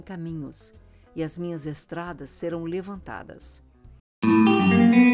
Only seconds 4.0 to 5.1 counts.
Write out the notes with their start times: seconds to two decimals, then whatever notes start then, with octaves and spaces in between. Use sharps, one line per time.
4.23 A2
4.47 G4
4.59 F#2
4.71 A#3
4.93 B3